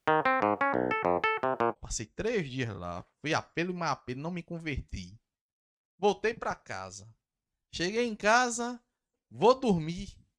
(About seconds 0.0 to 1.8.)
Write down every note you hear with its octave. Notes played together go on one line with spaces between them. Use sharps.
D#3
C4
G#2
C#4
B1
A4
F2
A4
C3
A#2